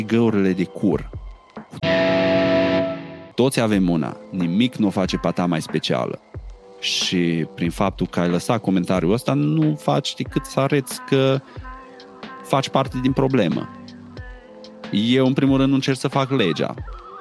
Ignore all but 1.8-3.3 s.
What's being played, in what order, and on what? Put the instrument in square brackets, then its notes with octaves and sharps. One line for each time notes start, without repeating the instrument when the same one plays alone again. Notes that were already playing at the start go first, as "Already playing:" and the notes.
[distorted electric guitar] F#2 E3 [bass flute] E5